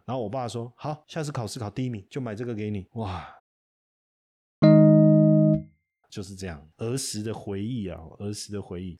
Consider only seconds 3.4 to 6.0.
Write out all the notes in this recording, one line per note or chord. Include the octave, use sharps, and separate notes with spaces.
D#3 G#3 D#4 D#5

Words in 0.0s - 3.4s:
然后我爸说：“好，下次考试考第一名就买这个给你。”哇！